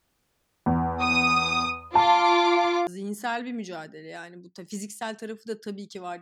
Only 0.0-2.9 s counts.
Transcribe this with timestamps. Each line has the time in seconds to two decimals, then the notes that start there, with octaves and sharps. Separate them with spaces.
0.66 E2
1.02 D#6
1.95 F4 A5 D6